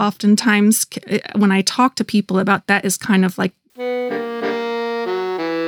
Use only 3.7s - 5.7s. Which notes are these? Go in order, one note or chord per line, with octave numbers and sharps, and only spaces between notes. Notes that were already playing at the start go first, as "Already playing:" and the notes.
B3
D3 G3 A#3
D3 G3 A#3
F#3
E3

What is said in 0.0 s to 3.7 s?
oftentimes eh, when I talk to people about that is kind of like